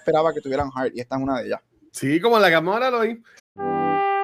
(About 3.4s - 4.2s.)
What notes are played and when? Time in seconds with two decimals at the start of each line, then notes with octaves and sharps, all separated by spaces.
3.58 G2 E3 B3 D4 G4